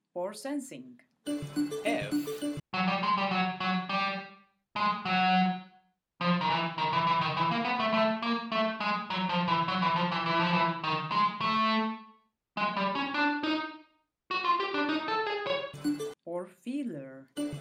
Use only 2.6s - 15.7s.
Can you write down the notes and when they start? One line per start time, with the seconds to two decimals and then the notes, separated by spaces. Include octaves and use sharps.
2.74 F#3
2.88 G3
3.03 G#3
3.17 G3
3.31 F#3
3.60 F#3
3.89 G3
4.76 G#3
5.05 F#3
6.21 F3
6.41 D#3
6.50 E3
6.78 D#3
6.93 E3
7.07 E3
7.21 D#3
7.37 E3
7.51 A#3
7.65 B3
7.80 A3
7.94 A3
8.22 A#3
8.52 A3
8.80 G#3
9.10 F#3
9.29 F3
9.48 E3
9.68 F#3
9.82 E3
9.96 F3
10.12 E3
10.26 E3
10.40 F3
10.53 E3
10.84 D#3
11.12 G#3
11.41 A3
12.57 G#3
12.77 G3
12.95 C#4
13.14 D4
13.43 D#4
14.31 F#4
14.45 F4
14.60 G4
14.74 D4
14.89 D#4
15.08 A4
15.27 G#4
15.47 C#5